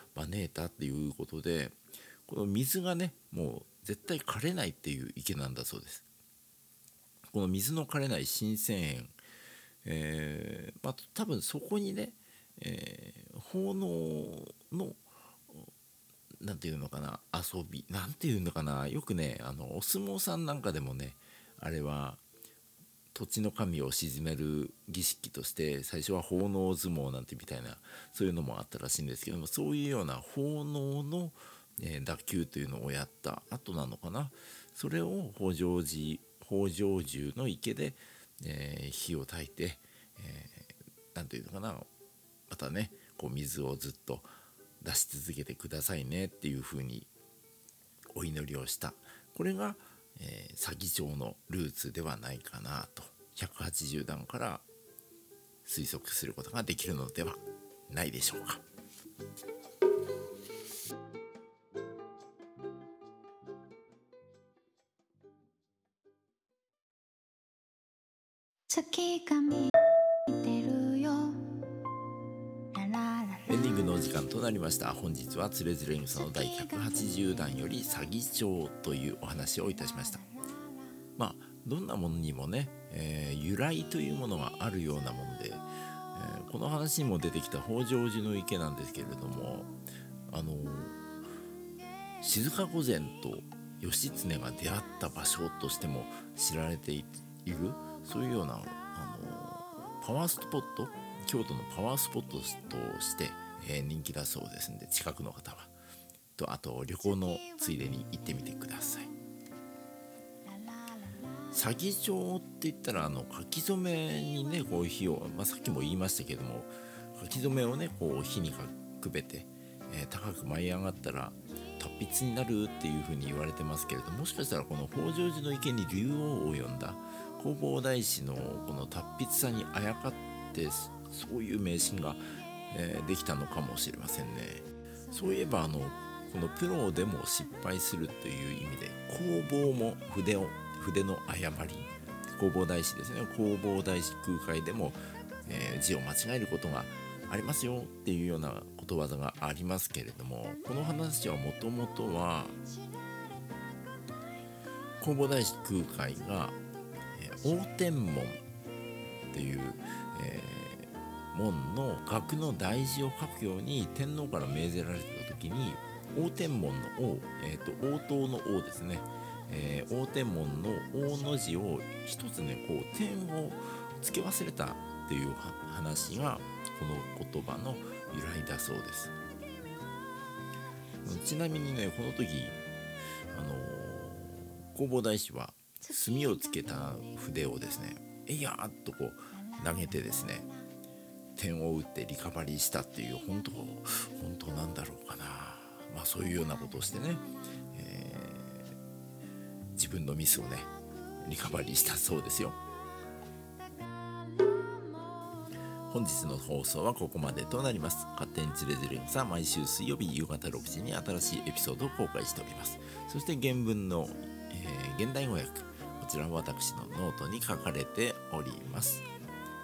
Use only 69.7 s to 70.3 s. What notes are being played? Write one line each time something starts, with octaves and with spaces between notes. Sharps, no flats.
E5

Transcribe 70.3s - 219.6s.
てるよ。エンディングのお時間となりました。本日はつれづれ草の第180弾より詐欺帳というお話をいたしました まあどんなものにもね、えー、由来というものがあるようなもので、えー、この話にも出てきた北条寺の池なんですけれどもあの静御前と義経が出会った場所としても知られているそういうようなあのパワースポット京都のパワースポットとして、えー、人気だそうですんで近くの方はとあと旅行のついでに行ってみてください。詐欺状って言ったらあの書き初めにねこう火を、まあ、さっきも言いましたけども書き初めをねこう火にくべて、えー、高く舞い上がったら達筆になるっていう風に言われてますけれどもしかしたらこの北条寺の池に竜王を呼んだ弘法大師のこの達筆さにあやかってそういう迷信が、えー、できたのかもしれませんね。そういえばあのこのプロでも失敗するという意味で工房も筆を筆の誤り弘法大師ですね。弘法大師空海でも、えー、字を間違えることがありますよっていうようなことわざがありますけれどもこの話はもともとは弘法大師空海が、えー、大天門っていう、えー、門の額の大事を書くように天皇から命ぜられてた時に大天門の王、えー、と応答の王ですね。えー、大天文の大の字を一つねこう点を付け忘れたっていう話がこの言葉の由来だそうです。ちなみにねこの時あの弘法大師は墨をつけた筆をですねえいやーっとこう投げてですね点を打ってリカバリーしたっていう本当本当なんだろうかな。まあそういうようなことをしてね自分のミスをねリカバリーしたそうですよ。本日の放送はここまでとなります。勝手につれづれさ毎週水曜日夕方6時に新しいエピソードを公開しております。そして原文の、えー、現代語訳こちらは私のノートに書かれております。